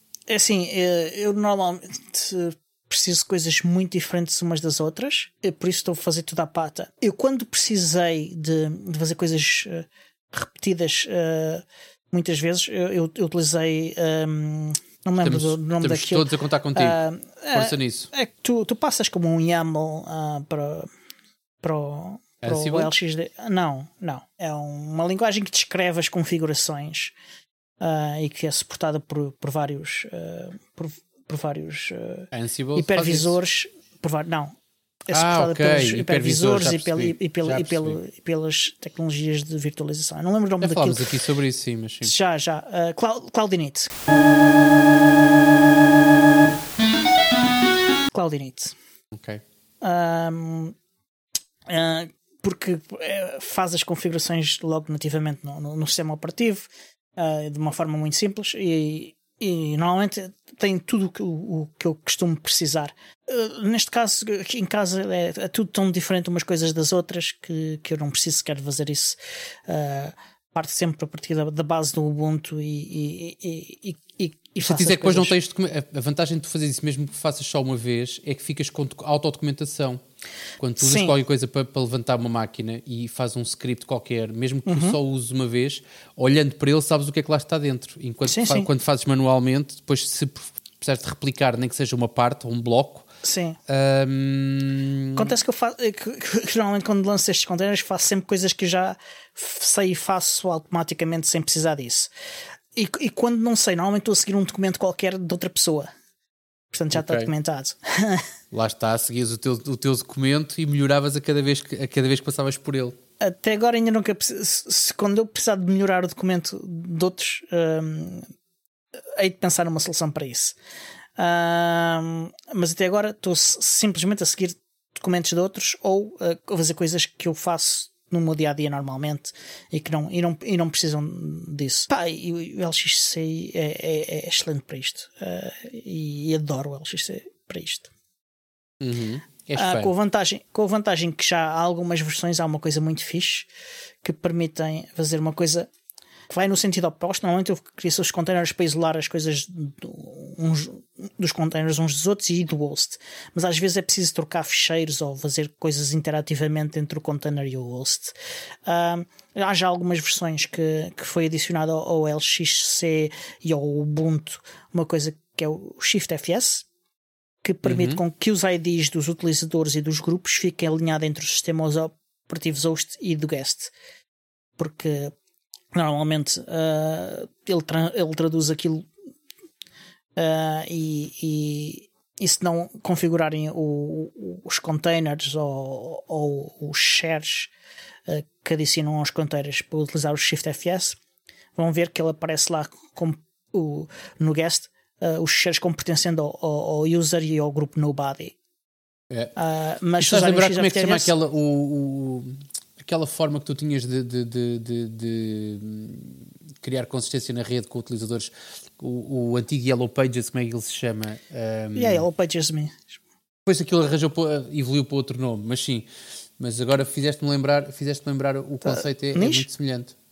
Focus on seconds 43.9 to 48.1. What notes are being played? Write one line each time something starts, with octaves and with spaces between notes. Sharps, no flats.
D3 D#4 G#5
A3
D#4
F#5
E5
B3
B3
F#4
C#4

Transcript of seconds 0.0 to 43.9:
É assim, eh, eu normalmente preciso de coisas muito diferentes umas das outras, eh, por isso estou a fazer tudo à pata. Eu, quando precisei de, de fazer coisas uh, repetidas uh, muitas vezes, eu, eu, eu utilizei. Um, não me lembro estamos, do nome estamos daquilo. todos a contar contigo. Uh, Força nisso. É que tu, tu passas como um YAML para, para o para o LXD. Não, não. É uma linguagem que descreve as configurações uh, e que é suportada por, por vários, uh, por, por, vários uh, hipervisores. Por, não. É ah, suportada okay. pelos hipervisores e, pel, e, pel, e, pel, e, pelas tecnologias de virtualização. Eu não lembro o nome já daquilo. aqui sobre isso, sim, mas sim. Já, já. Uh, Cloud, Cloudinit.